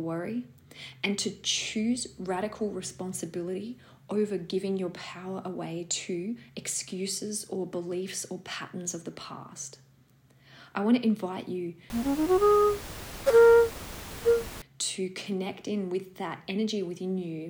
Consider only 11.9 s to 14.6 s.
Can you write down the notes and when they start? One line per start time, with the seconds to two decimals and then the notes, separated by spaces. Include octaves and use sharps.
11.92 A#3
12.04 C#4
12.17 D#4
12.28 F#4
12.40 G#4
13.27 C#5
13.32 A#4
14.25 A#4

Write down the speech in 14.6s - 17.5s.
to connect in with that energy within you,